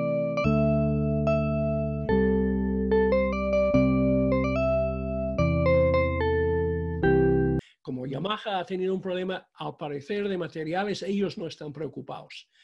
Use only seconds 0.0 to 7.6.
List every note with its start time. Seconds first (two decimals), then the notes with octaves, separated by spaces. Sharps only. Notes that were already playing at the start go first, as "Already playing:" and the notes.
Already playing: C3 E3 A3 D5
0.37 D5
0.44 D2 D3 A3 E5
1.27 E5
2.09 C2 C3 G3 A4
2.91 A4
3.12 C5
3.33 D5
3.53 D5
3.74 C2 C3 G3 C4 D5
4.32 C5
4.44 D5
4.56 E5
5.38 E2 C3 E3 D5
5.66 C5
5.94 C5
6.21 A4
7.03 C2 C3 E3 G4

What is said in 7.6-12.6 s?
Como Yamaha ha tenido un problema, al parecer, de materiales, ellos no están preocupados.